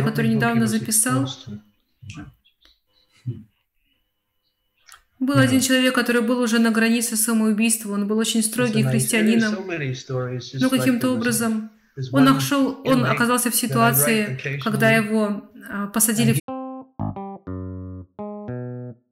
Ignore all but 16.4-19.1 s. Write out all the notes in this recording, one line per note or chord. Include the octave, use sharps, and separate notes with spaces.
C4
G#1
G3
F#2
G#3
B2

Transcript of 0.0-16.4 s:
которую недавно записал, Был один человек, который был уже на границе самоубийства. Он был очень строгий христианином. Но каким-то образом он, нашел, он оказался в ситуации, когда его а, посадили в